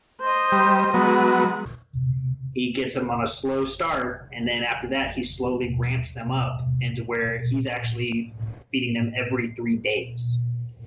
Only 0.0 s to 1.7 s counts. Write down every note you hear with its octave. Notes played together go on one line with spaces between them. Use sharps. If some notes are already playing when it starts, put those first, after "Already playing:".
C5 D#5
G3
F#3 G#3 B3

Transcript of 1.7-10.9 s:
he gets them on a slow start and then after that he slowly ramps them up into where he's actually feeding them every three days.